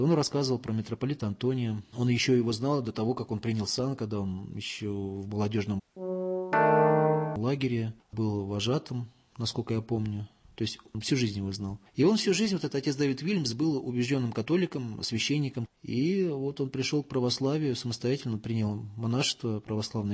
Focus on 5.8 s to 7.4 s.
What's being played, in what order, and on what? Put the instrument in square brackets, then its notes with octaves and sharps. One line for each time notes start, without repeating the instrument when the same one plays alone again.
[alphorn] F#3
[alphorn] D#3 [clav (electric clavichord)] A3 D4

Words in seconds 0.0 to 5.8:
Он рассказывал про митрополита Антония. Он еще его знал до того, как он принял сан, когда он еще в молодежном